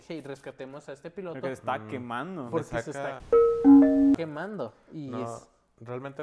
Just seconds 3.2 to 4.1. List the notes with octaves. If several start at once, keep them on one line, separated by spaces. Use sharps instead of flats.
A#4
C#4
D#5